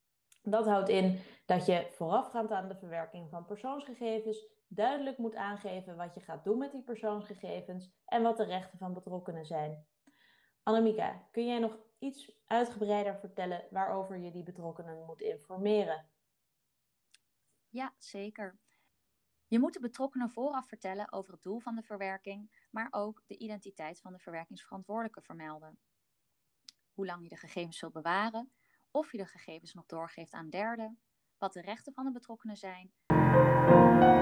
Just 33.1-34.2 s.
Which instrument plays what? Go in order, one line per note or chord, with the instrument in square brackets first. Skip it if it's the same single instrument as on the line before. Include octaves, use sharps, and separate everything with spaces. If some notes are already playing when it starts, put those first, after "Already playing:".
Already playing: [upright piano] F1 F2 D#3
[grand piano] C5
[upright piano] F2 D#3 A#3 F4 [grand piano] C5
[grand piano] F#5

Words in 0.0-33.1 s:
Dat houdt in dat je voorafgaand aan de verwerking van persoonsgegevens duidelijk moet aangeven wat je gaat doen met die persoonsgegevens en wat de rechten van betrokkenen zijn. Annemieka, kun jij nog iets uitgebreider vertellen waarover je die betrokkenen moet informeren? Ja, zeker. Je moet de betrokkenen vooraf vertellen over het doel van de verwerking, maar ook de identiteit van de verwerkingsverantwoordelijke vermelden. Hoe lang je de gegevens zult bewaren, of je de gegevens nog doorgeeft aan derden, wat de rechten van de betrokkenen zijn